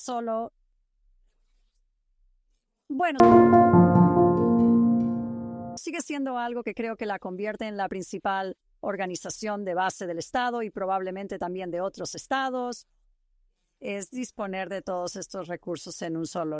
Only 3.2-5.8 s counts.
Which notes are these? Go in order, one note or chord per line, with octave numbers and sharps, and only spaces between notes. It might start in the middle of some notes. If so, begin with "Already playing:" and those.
Already playing: A#3 F4
F4
F4
F3
F3
F4
A#3
A#3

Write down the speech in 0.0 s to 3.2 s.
solo... Bueno,